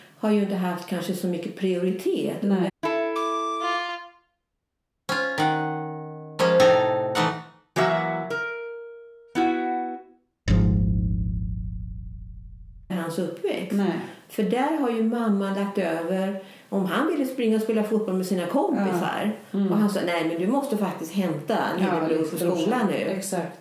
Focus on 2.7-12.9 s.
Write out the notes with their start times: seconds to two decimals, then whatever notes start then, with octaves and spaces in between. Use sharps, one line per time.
2.83 E4 A4
3.15 D6
3.62 F4
5.09 C#4 F4
5.38 D#3 F#5
6.39 F3 G#3 A#3 C#4
6.60 A2 C3 D#4 A4 G#5 A#5
7.15 E3 A3 D#4 F#5
7.76 E3 F#3 A#3 F#4 E5
8.30 A#4
9.35 B3 E4 F#4
10.48 D#1 G#1 G#2 F3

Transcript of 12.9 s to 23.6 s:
hans uppväxt. Nej. För där har ju mamma lagt över om han ville springa och spela fotboll med sina kompisar och han sa nej men du måste faktiskt hämta lillebror på liksom skolan nu. Exakt.